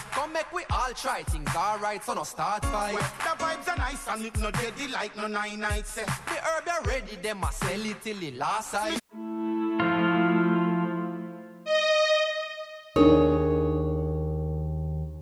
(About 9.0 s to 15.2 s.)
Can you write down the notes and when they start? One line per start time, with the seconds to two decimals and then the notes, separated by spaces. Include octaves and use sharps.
9.15 A3 E4
9.80 F3 F4
11.65 D#5
12.96 D#2 D4 D#4 G#4 A#4 C#5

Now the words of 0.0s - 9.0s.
Come make we all try things alright, so no start fight. Well, the vibes are nice and it no deadly like no nine nights. Eh. The herb you ready, them a sell it till the last Me sight.